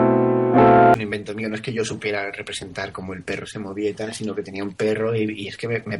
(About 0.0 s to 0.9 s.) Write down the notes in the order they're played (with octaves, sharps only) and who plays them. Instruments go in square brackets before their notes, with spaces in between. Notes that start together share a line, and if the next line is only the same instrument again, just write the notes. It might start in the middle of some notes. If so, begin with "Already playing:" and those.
Already playing: [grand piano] B2 A3 C4 E4 A4
[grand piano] B2 A3 C4 E4 A4 [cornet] F5